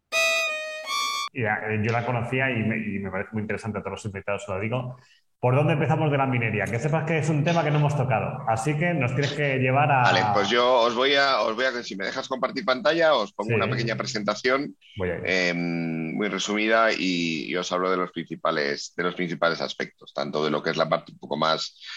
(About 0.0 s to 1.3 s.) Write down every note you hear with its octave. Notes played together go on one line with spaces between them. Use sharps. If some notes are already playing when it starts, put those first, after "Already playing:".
E5 D#6
D#5
C#6 D6